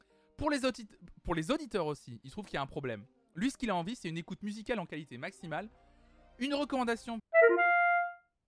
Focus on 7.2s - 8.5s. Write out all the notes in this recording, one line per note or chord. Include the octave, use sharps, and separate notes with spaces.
E5
A#4
F4
F5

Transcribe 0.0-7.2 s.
Pour les, pour les auditeurs aussi, il trouve qu'il y a un problème. Lui, ce qu'il a envie, c'est une écoute musicale en qualité maximale, une recommandation